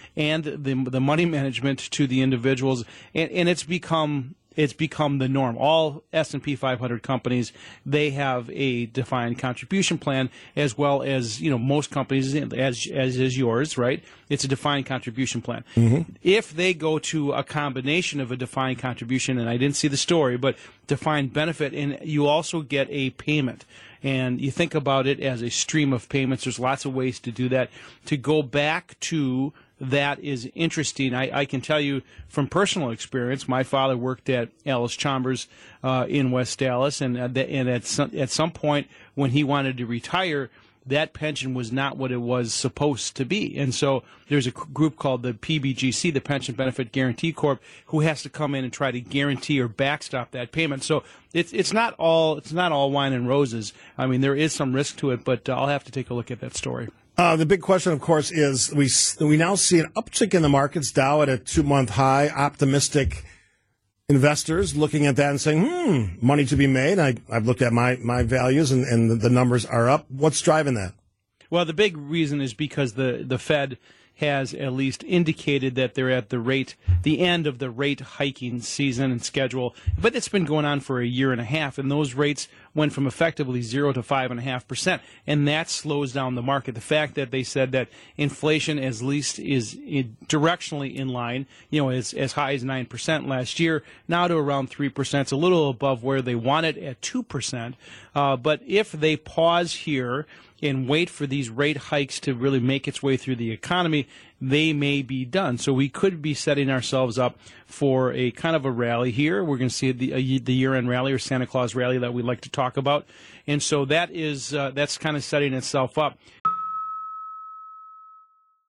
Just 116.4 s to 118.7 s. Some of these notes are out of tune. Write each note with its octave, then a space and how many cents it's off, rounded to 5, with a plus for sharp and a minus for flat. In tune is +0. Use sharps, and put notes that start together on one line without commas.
E6 -40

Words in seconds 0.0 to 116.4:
and the the money management to the individuals, and, and it's become it's become the norm. All S&P 500 companies, they have a defined contribution plan as well as, you know, most companies as as is yours, right? It's a defined contribution plan. Mm-hmm. If they go to a combination of a defined contribution and I didn't see the story, but defined benefit and you also get a payment and you think about it as a stream of payments. There's lots of ways to do that. To go back to that is interesting. I, I can tell you from personal experience. My father worked at Allis-Chalmers uh, in West Allis, and uh, th- and at some, at some point when he wanted to retire, that pension was not what it was supposed to be. And so there's a group called the PBGC, the Pension Benefit Guarantee Corp, who has to come in and try to guarantee or backstop that payment. So it's it's not all it's not all wine and roses. I mean, there is some risk to it, but uh, I'll have to take a look at that story. Uh, the big question, of course, is we we now see an uptick in the markets. Dow at a two month high. Optimistic investors looking at that and saying, "Hmm, money to be made." I, I've looked at my my values, and, and the, the numbers are up. What's driving that? Well, the big reason is because the, the Fed has at least indicated that they're at the rate, the end of the rate hiking season and schedule. But it's been going on for a year and a half, and those rates went from effectively zero to five and a half percent, and that slows down the market. The fact that they said that inflation, at least, is directionally in line, you know, as as high as nine percent last year, now to around three percent. It's a little above where they want it at two percent. Uh, but if they pause here and wait for these rate hikes to really make its way through the economy, they may be done. So we could be setting ourselves up for a kind of a rally here. We're going to see the, a, the year-end rally or Santa Claus rally that we like to talk about, and so that is uh, that's kind of setting itself up.